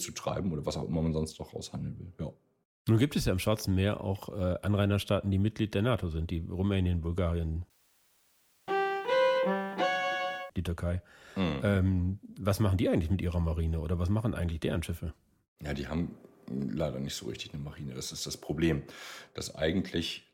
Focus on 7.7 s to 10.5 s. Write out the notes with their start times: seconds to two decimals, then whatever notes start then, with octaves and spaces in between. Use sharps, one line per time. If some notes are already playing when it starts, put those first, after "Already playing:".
8.68 G4
9.07 B4 C5
9.46 G3
9.78 C#5 F#5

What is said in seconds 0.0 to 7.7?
zu treiben oder was auch immer man sonst noch aushandeln will. Ja. Nun gibt es ja im Schwarzen Meer auch äh, Anrainerstaaten, die Mitglied der NATO sind, die Rumänien, Bulgarien,